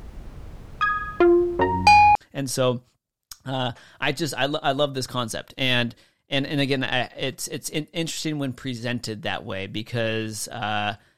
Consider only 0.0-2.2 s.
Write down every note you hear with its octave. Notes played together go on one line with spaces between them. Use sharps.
D#6 G#6
F4
F#2 A#5
G#5